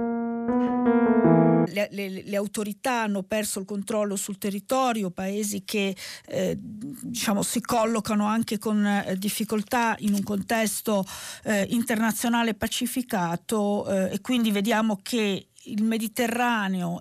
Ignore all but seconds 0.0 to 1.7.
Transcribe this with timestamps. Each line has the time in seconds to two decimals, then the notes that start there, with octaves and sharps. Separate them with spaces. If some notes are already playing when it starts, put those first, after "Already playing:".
Already playing: A#3
0.48 B3
0.67 B3
0.86 A#3
1.06 A3
1.24 E3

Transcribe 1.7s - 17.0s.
le, le, le, autorità hanno perso il controllo sul territorio, paesi che diciamo, si collocano anche con difficoltà in un contesto internazionale pacificato e quindi vediamo che il Mediterraneo